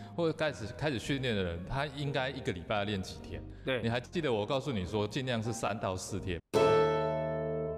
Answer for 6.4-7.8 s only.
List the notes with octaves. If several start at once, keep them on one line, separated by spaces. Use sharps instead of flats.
D#2 A4 E5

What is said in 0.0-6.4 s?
或者开始开始训练的人，他应该一个礼拜要练几天？对，你还记得我告诉你说尽量是三到四天？